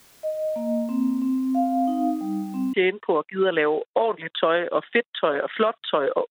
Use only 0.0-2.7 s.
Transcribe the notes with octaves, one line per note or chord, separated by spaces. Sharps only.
D#5
A#3
C4
C4
F5
D#4
G3
C4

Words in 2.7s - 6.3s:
tjene på at gide at lave ordentligt tøj og fedt tøj og flot tøj og